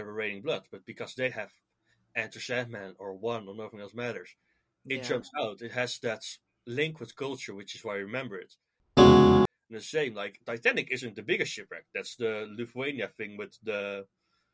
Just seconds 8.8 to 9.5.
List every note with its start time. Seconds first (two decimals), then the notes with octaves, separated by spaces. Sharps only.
8.97 F1 E2 C#3 F#3 G#3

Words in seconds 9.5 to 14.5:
And the same, like Titanic isn't the biggest shipwreck. That's the Lusitania thing with the,